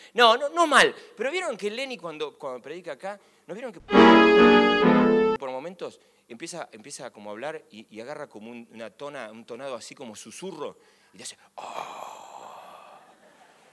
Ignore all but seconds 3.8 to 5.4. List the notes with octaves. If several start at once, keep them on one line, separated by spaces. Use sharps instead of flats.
G3 A#3 C#4 E4 G#4
F#3 A#3 D4
F3 G#3 B3 A4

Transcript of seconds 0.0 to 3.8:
No, no, no mal, pero vieron que Lenny cuando, cuando predica acá, ¿no vieron que